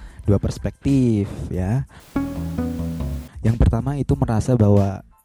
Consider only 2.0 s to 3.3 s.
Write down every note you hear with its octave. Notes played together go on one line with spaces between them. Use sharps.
E1 C#4
E2
E2 B3
E2
C#2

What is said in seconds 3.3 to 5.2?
Yang pertama itu merasa bahwa